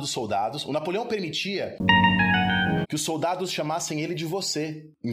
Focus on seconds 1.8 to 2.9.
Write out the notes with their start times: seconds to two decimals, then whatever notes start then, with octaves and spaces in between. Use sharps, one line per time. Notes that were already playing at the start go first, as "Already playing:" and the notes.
Already playing: G#1 F#2 D3 F#3 A#3
1.89 A#5
2.04 A#5
2.19 G#5
2.34 F#5
2.50 G5
2.66 C#3 E3 G#3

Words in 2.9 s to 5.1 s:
que os soldados chamassem ele de você, em